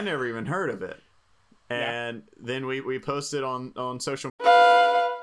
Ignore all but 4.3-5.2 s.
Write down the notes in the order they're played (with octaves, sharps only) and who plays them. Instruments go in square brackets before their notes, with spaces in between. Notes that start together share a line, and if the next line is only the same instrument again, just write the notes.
[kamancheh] B4 F5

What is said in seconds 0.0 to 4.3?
never even heard of it. And then we, we posted on, on social